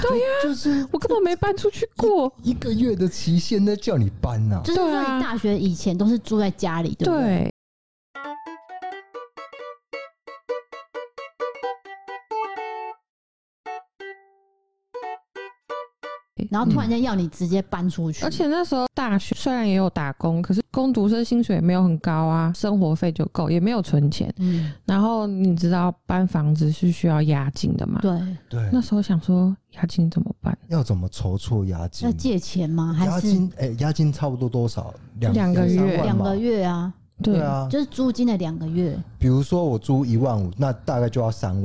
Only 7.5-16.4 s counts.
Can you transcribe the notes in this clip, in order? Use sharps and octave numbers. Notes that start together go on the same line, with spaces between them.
C#4
D4
E4
F#4
F#4
G4
B4 D5
C#5 E5
C#5
B4 D5
C#5 E5
C#5 E5
B4 D5
C#5 E5
B4 D5
C#5 E5
B4 D5
C#5
G4 B4
G4
G4 B4
A4
G4
F#4 A4
F#4 A4
G4
B4
F#4 A4
G4 B4
B4 D5
B4 D5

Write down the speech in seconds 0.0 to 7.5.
对呀，就是我根本没搬出去过，一个月的期限在叫你搬呐。就是说你大学以前都是住在家里，对不对？